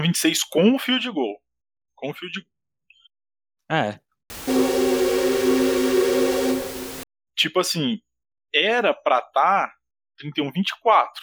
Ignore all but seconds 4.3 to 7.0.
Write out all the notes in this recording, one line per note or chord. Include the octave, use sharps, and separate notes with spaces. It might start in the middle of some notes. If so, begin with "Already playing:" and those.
C4 F#4 G4 A#4 C#5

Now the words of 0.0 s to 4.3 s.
26 com o field goal. Com o field É.